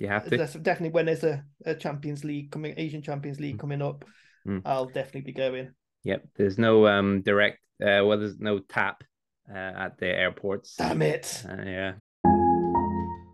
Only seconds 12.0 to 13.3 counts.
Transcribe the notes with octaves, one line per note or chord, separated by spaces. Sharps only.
F2 F3 G#3 G#5
A#5